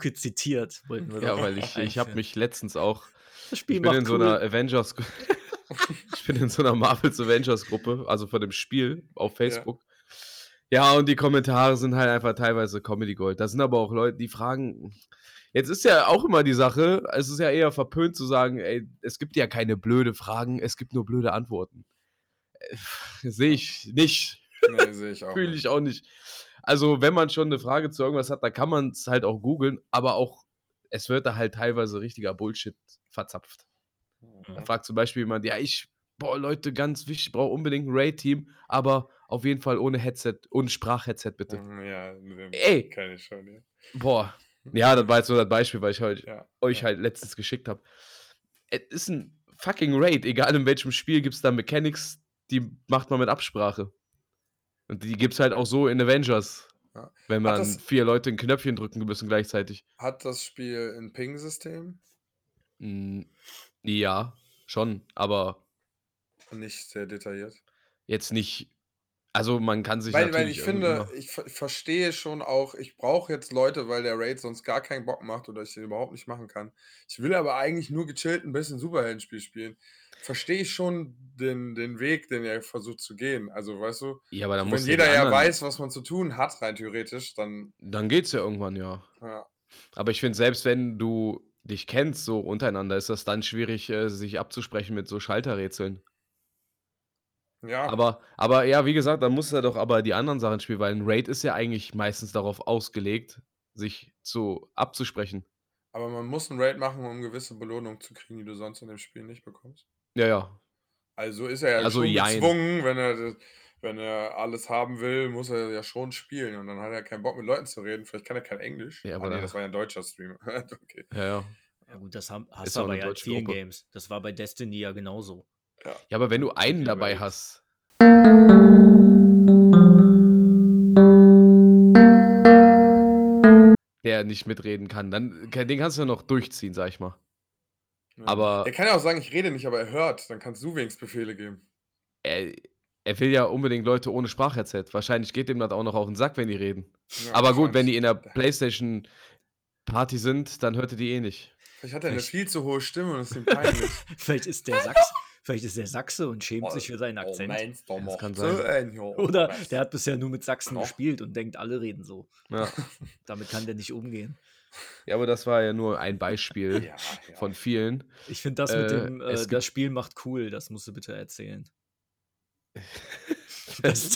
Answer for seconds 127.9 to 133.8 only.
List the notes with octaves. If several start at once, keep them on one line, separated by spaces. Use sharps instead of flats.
A#3
A3
G3
G3
F3
G3
G3
A#3
A#3
A3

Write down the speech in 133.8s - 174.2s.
der nicht mitreden kann, dann den kannst du ja noch durchziehen, sag ich mal. Ja. Aber- er kann ja auch sagen, ich rede nicht, aber er hört. Dann kannst du wenigstens Befehle geben. Er, er will ja unbedingt Leute ohne Sprachheadset. Wahrscheinlich geht dem das auch noch auf den Sack, wenn die reden. Ja, aber gut, wenn die in der. PlayStation Party sind, dann hört ihr die eh nicht. Vielleicht hat er eine viel zu hohe Stimme und ist ihm peinlich. Vielleicht ist der Sachs, vielleicht ist der Sachse und schämt sich für seinen Oh, Akzent. meinst du, Das kann so sein. ein, ja. Oder der hat bisher nur mit Sachsen Doch. gespielt und denkt, alle reden so. Ja. Damit kann der nicht umgehen. ja, aber das war ja nur ein Beispiel Ja, ja. von vielen. Ich finde das mit Äh, dem, äh, das Spiel macht cool, das musst du bitte erzählen. Das